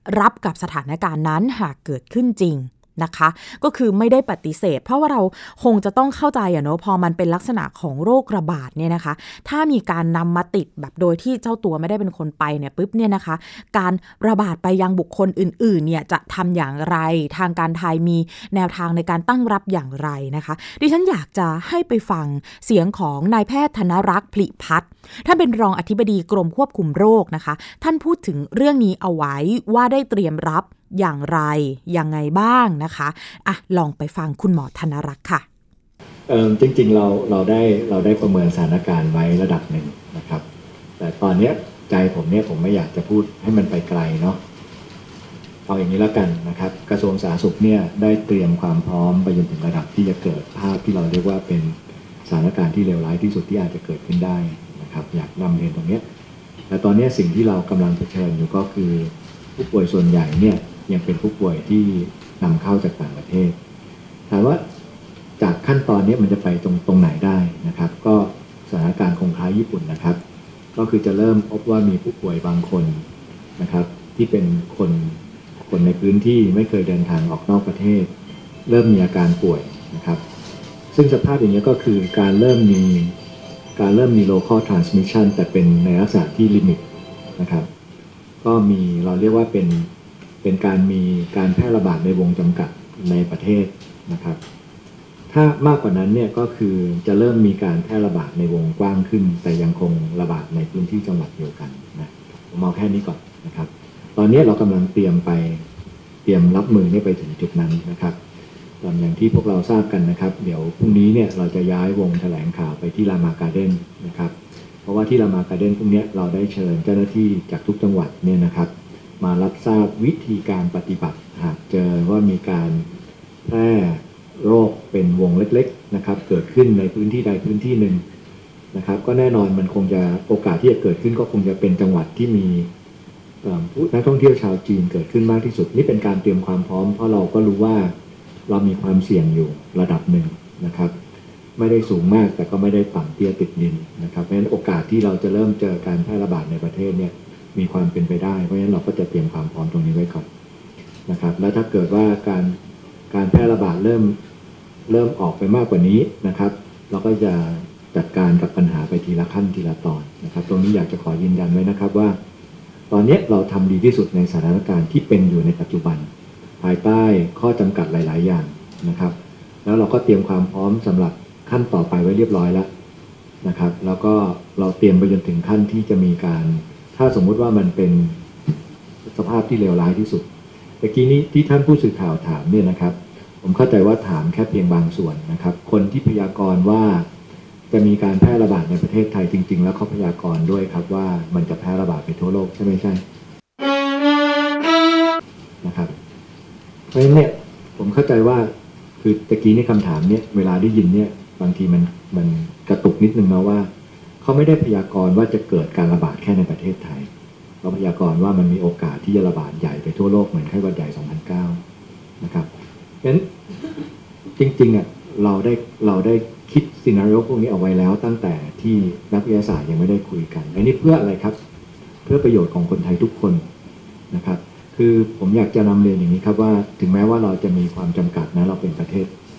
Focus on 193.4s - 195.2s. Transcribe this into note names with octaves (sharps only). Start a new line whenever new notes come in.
C#4
D4
E4